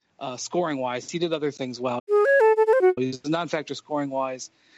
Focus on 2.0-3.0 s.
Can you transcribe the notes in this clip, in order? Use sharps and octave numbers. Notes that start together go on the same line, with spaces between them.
G#4
C#5
A4
A4
A4
C5
F#4